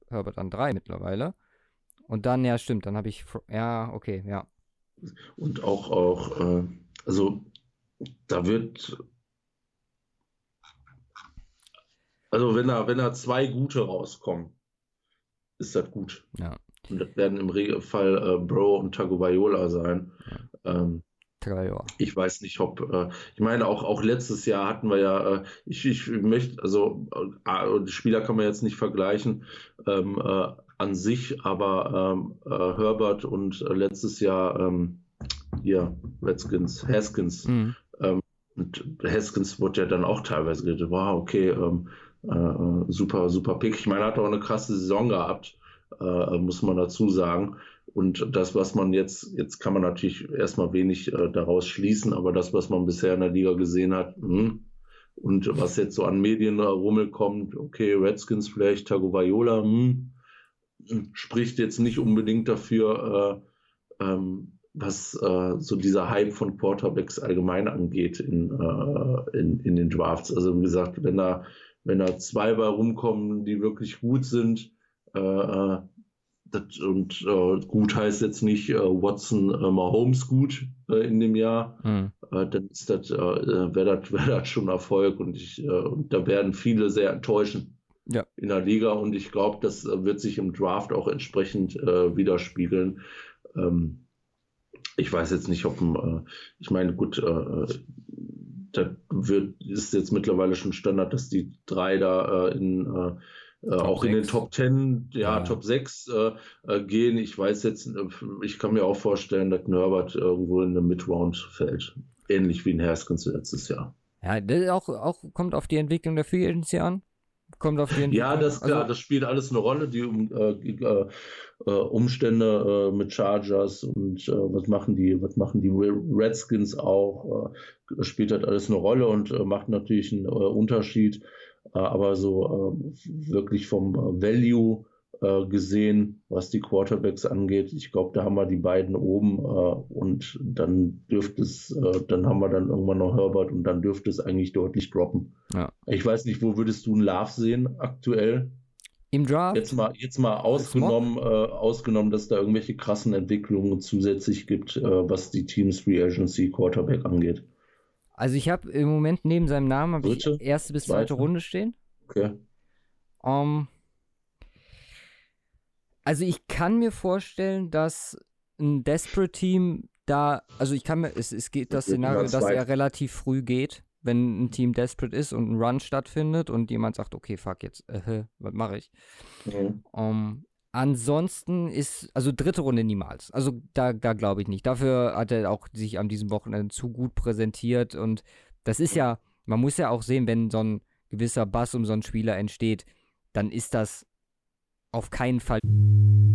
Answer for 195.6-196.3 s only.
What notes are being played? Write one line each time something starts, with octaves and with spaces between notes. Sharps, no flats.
G#2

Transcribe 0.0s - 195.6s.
Herbert an 3 mittlerweile. Und dann, ja, stimmt, dann habe ich, ja, okay, ja. Und auch, auch, äh, also da wird, also wenn da, wenn da zwei gute rauskommen, ist das gut. Ja. Und das werden im Regelfall äh, Bro und Tagovailoa sein. Ja. Ähm, ich weiß nicht, ob, äh, ich meine, auch, auch letztes Jahr hatten wir ja, äh, ich, ich möchte, also äh, die Spieler kann man jetzt nicht vergleichen ähm, äh, an sich, aber ähm, äh, Herbert und äh, letztes Jahr ähm, hier, Redskins, Haskins, mhm. Ähm, und Haskins wurde ja dann auch teilweise gedacht, wow, okay, ähm, super, super Pick. Ich meine, er hat auch eine krasse Saison gehabt, muss man dazu sagen. Und das, was man jetzt, jetzt kann man natürlich erstmal wenig äh, daraus schließen, aber das, was man bisher in der Liga gesehen hat, mh, hm, und was jetzt so an Medien Rummel kommt, okay, Redskins vielleicht, Tagovailoa, mh, hm, spricht jetzt nicht unbedingt dafür, äh, ähm, was äh, so dieser Hype von Quarterbacks allgemein angeht in, äh, in, in den Drafts. Also wie gesagt, wenn da, wenn da zwei bei rumkommen, die wirklich gut sind, äh, äh das, und äh, gut heißt jetzt nicht äh, Watson äh, Mahomes gut äh, in dem Jahr, mhm. äh, dann ist das, äh, wäre das, wär das schon Erfolg und ich, äh, und da werden viele sehr enttäuschen ja. in der Liga und ich glaube, das äh, wird sich im Draft auch entsprechend äh, widerspiegeln. Ähm, ich weiß jetzt nicht, ob, äh, ich meine, gut, äh, da wird, ist jetzt mittlerweile schon Standard, dass die drei da äh, in äh, äh, auch 6. in den Top 10, ja, ja. Top 6 äh, äh, gehen. Ich weiß jetzt, äh, ich kann mir auch vorstellen, dass Norbert irgendwo in der Midround fällt. Ähnlich wie in Haskins letztes Jahr. Ja, das auch, auch kommt auf die Entwicklung der Free Agency an. Kommt auf die Entwicklung. Ja, das klar, also, das spielt alles eine Rolle, die äh, äh, Umstände mit Chargers und was machen die, was machen die Redskins auch, das spielt halt alles eine Rolle und macht natürlich einen Unterschied. Äh, aber so äh, wirklich vom äh, gesehen, was die Quarterbacks angeht. Ich glaube, da haben wir die beiden oben und dann dürfte es, dann haben wir dann irgendwann noch Herbert und dann dürfte es eigentlich deutlich droppen. Ja. Ich weiß nicht, wo würdest du einen Love sehen aktuell? Im Draft? Jetzt mal, jetzt mal ausgenommen, äh, ausgenommen, dass da irgendwelche krassen Entwicklungen zusätzlich gibt, äh, was die Teams Free Agency Quarterback angeht. Also ich habe im Moment neben seinem Namen habe ich erste bis zweite, zweite Runde stehen. Okay. Um, also ich kann mir vorstellen, dass ein Desperate Team da, also ich kann mir, es, es geht das Szenario, dass er relativ früh geht, wenn ein Team desperate ist und ein Run stattfindet und jemand sagt, okay, fuck jetzt, äh, was mache ich? Mhm. Um, Ansonsten ist, also dritte Runde niemals. Also da, da glaube ich nicht. Dafür hat er auch sich an diesem Wochenende zu gut präsentiert und das ist ja, man muss ja auch sehen, wenn so ein gewisser Bass um so einen Spieler entsteht, dann ist das auf keinen Fall